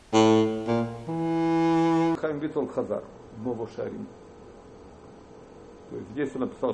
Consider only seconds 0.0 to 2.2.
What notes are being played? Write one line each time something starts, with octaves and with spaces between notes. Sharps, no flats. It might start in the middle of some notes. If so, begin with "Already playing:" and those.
A2
A#2
E3